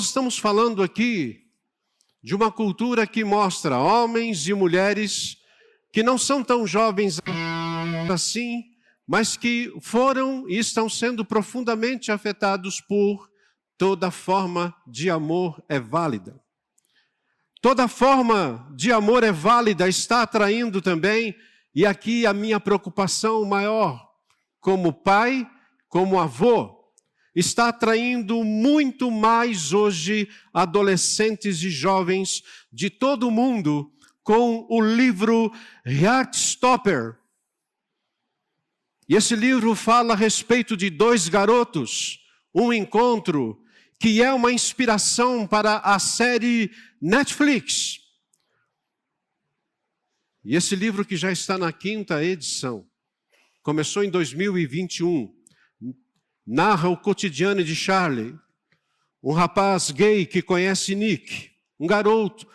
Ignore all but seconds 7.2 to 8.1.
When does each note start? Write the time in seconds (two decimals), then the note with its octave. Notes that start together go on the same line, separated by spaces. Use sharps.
7.28 F#3
7.32 E3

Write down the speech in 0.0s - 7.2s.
estamos falando aqui de uma cultura que mostra homens e mulheres que não são tão jovens